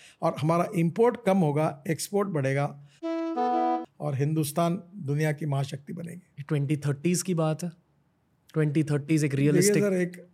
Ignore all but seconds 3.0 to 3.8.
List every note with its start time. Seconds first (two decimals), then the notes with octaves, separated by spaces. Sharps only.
3.02 E4
3.36 B3 A4
3.52 E4